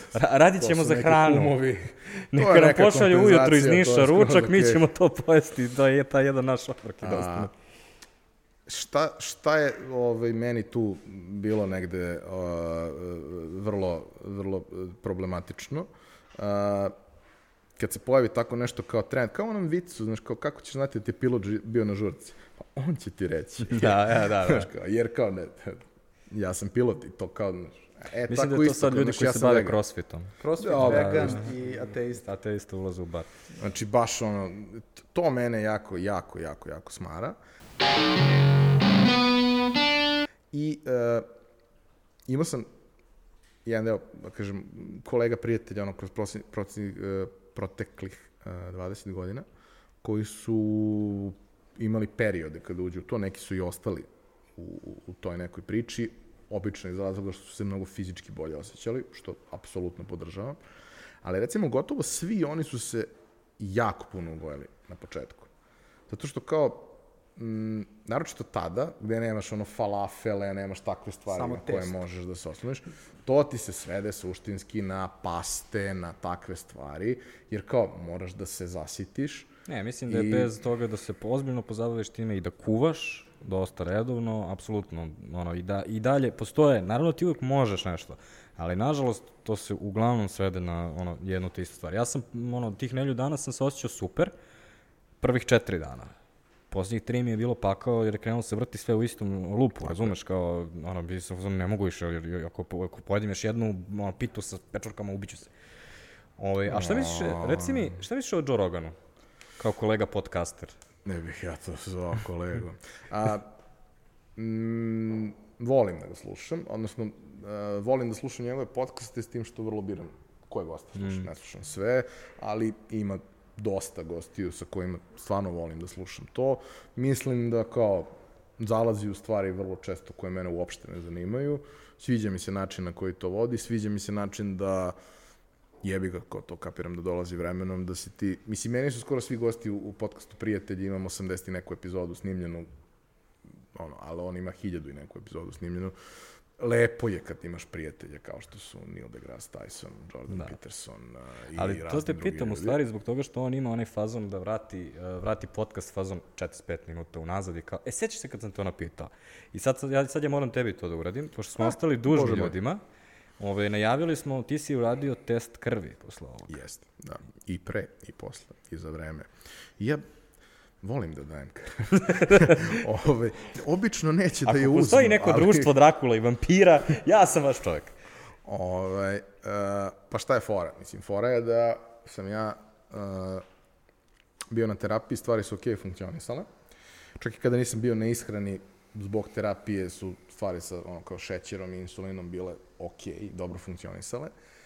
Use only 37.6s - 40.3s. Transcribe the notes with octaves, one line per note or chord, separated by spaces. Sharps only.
G4 D5 F5 G#5
D#4 A4
C#3 F#3
A2 C#3 G3
B3 B4
D4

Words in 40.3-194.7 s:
I uh, imao sam jedan deo, da kažem, kolega, prijatelja, ono, kroz prosi, prosi, uh, proteklih uh, 20 godina, koji su imali periode kada uđu u to, neki su i ostali u, u, toj nekoj priči, obično iz razloga što su se mnogo fizički bolje osjećali, što apsolutno podržavam. Ali recimo, gotovo svi oni su se jako puno ugojili na početku. Zato što kao, m, naročito tada, gde nemaš ono falafele, nemaš takve stvari Samo na koje test. možeš da se osnoveš, to ti se svede suštinski na paste, na takve stvari, jer kao moraš da se zasitiš, Ne, mislim da je I- bez toga da se ozbiljno pozabaviš time i da kuvaš dosta redovno, apsolutno, ono, i, da, i dalje postoje, naravno ti uvijek možeš nešto, ali nažalost to se uglavnom svede na ono, jednu te istu stvar. Ja sam, ono, tih nelju dana sam se osjećao super, prvih četiri dana. Posljednjih tri mi je bilo pakao jer je krenulo se vrti sve u istom lupu, razumeš, kao, ono, bi se, ne mogu više, jer, ako, ako pojedem još jednu ono, pitu sa pečurkama, ubiću se. Ove, a šta misliš, reci mi, šta misliš o Joe Roganu? Kao kolega podcaster. Ne bih ja to zvao kolegom. A, mm, volim da ga slušam, odnosno uh, volim da slušam njegove podcaste s tim što vrlo biram koje goste slušam. Ne slušam sve, ali ima dosta gostiju sa kojima stvarno volim da slušam to. Mislim da kao zalazi u stvari vrlo često koje mene uopšte ne zanimaju. Sviđa mi se način na koji to vodi, sviđa mi se način da jebi ga, ko to kapiram da dolazi vremenom, da si ti, mislim, meni su skoro svi gosti u, u podcastu Prijatelji, imamo 80 i neku epizodu snimljenu, ono, ali on ima hiljadu i neku epizodu snimljenu. Lepo je kad imaš prijatelje kao što su Neil deGrasse Tyson, Jordan da. Peterson uh, i Ali to te pitam u ljudi. stvari zbog toga što on ima onaj fazon da vrati, uh, vrati podcast fazon 45 minuta unazad i kao, e, sećaš se kad sam to napitao? I sad, sad, ja, sad ja moram tebi to da uradim, pošto smo ostali dužni Bože moj. Ove, najavili smo, ti si uradio test krvi posle ovoga. Jeste, da. I pre, i posle, i za vreme. Ja volim da dajem krv. Ove, obično neće da je Ako uzmu. postoji neko ali- društvo Drakula i vampira, ja sam vaš čovjek. Ovaj, uh, pa šta je fora? Mislim, fora je da sam ja uh, bio na terapiji, stvari su okej funkcionisale. Čak i kada nisam bio na ishrani, zbog terapije su stvari sa ono, kao šećerom i insulinom bile okej, dobro funkcionisale.